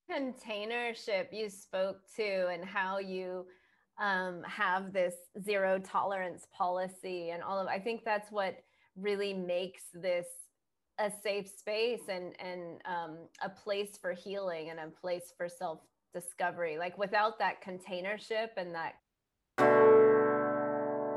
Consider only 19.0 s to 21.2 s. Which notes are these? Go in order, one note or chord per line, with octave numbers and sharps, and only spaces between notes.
B2 D3 A3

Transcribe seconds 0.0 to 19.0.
containership you spoke to and how you um, have this zero tolerance policy and all of i think that's what really makes this a safe space and and um, a place for healing and a place for self discovery like without that containership and that